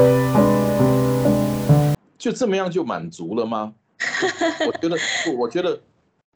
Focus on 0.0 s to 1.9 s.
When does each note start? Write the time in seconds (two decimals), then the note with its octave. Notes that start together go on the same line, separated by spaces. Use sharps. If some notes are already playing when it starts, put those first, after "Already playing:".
Already playing: C3 B4 D5
0.35 G#3 D4
0.79 C3
1.25 G#3 D4
1.69 D3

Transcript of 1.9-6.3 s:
就这么样就满足了吗？我觉得，我觉得